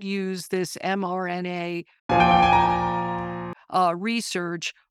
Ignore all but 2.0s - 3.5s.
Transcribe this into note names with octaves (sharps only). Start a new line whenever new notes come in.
A#2 F3 G#5
G5
G5
G#5
A#5